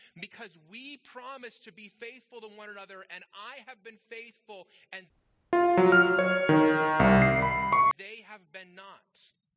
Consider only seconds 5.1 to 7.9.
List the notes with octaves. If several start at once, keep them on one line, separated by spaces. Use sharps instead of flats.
F4
F#3
F6
C#5
D#3
C2
C7
B5
C#6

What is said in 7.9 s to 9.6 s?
they have been not.